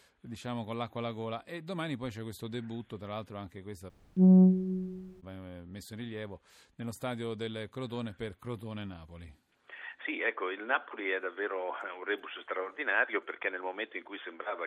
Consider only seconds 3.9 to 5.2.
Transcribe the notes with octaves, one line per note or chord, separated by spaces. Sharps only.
F#3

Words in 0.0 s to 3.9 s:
diciamo con l'acqua alla gola e domani poi c'è questo debutto, tra l'altro anche questo